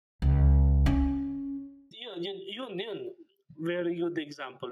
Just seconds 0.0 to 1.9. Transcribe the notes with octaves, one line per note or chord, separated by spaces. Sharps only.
C#2
C#4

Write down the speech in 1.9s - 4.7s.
yun, yun, yun, yun. Very good example